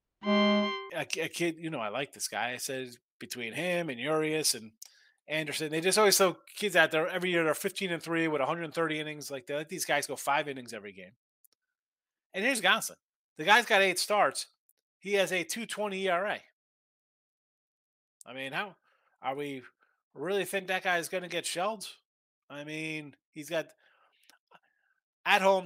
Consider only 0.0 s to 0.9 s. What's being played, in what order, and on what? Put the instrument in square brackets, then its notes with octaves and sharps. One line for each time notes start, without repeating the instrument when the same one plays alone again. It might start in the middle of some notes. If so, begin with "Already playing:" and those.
[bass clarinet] G#3 [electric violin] G4 C6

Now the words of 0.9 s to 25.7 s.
a, a, kid, you know, I like this guy. I said between him and Urias and Anderson, they just always throw kids out there every year. They're 15 and 3 with 130 innings. Like they let these guys go five innings every game. And here's Gonsolin. The guy's got eight starts. He has a 220 ERA. I mean, how are we really think that guy is going to get shelled? I mean, he's got uh, at home